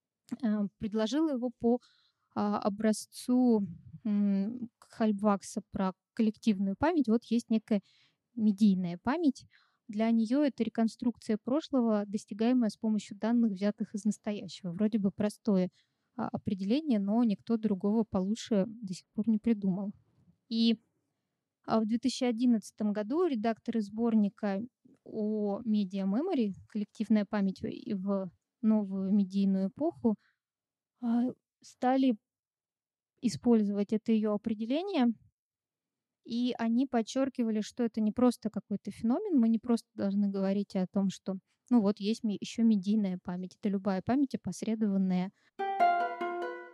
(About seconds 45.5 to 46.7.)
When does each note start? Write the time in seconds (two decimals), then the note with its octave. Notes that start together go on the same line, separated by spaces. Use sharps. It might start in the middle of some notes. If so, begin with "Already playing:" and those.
45.59 G4
45.80 F4 F5
46.00 B4
46.21 F4
46.42 B4